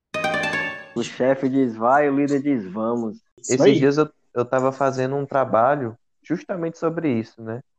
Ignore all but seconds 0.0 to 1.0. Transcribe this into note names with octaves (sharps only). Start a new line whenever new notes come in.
D#5
G5
D5
A5
C#5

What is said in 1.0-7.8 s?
O chefe diz vai, o líder diz vamos. Esses dias eu, eu tava fazendo um trabalho justamente sobre isso, né?